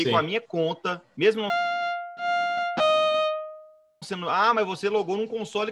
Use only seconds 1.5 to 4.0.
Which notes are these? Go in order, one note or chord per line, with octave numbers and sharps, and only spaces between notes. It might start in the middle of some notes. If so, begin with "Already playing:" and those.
Already playing: F5
F5
D#5